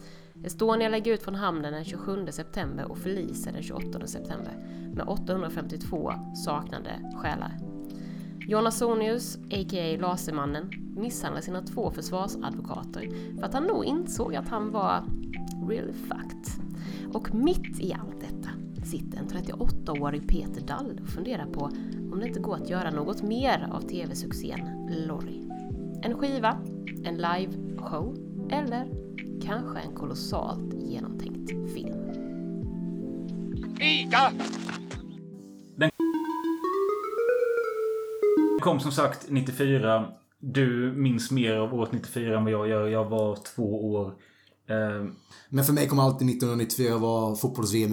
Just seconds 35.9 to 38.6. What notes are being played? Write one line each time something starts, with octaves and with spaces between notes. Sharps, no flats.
E4
D#4
D#4
E4
E4
F#4
G4
G#4
A4
A#4
B4
A#4
A#4
A4
G#4
D#4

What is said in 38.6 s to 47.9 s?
kom som sagt 94. Du minns mer av året 94 än vad jag gör. Jag var två år. Eh, Men för mig kommer alltid 1994 vara fotbolls-VM